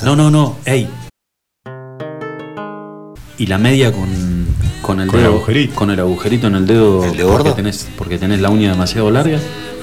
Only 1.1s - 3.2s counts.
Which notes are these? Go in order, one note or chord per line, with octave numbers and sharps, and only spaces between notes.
C3
D#3
A4
C#5
G#3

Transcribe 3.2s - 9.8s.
y la media con, con el Con el dedo. agujerito. Con el agujerito en el dedo. ¿El de porque gordo? tenés, porque tenés la uña demasiado larga.